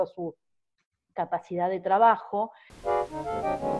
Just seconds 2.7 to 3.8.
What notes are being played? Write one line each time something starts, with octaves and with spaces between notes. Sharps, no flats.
F#4 G#4 B4 D5 F5
D3 D#4
D#2 G#2 A4 F5
C3 F#3 D4 G4 D#5 G5
D3 D#3 F#3 G#3 B3 C#4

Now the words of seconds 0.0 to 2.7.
a su capacidad de trabajo.